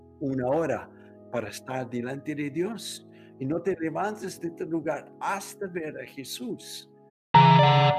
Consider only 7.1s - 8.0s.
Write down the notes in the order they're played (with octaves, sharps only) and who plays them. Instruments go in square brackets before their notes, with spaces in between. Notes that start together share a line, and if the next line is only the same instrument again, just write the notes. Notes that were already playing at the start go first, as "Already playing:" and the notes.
[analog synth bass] C#3 [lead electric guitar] E3 [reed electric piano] A#5
[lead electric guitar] D5 F#5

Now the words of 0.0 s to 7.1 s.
una hora para estar delante de Dios? Y no te levantes de este lugar hasta ver a Jesús,